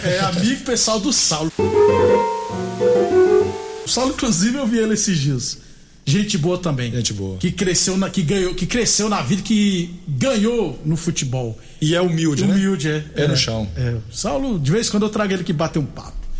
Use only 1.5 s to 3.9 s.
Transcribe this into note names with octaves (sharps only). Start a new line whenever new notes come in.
G4 A4
G#4 A#4
A#4 C5
A4 B4
A#4 C5
A#2 F#3
A4 B4
F4 G4
E4 F#4
F#4 G#4
G4 A4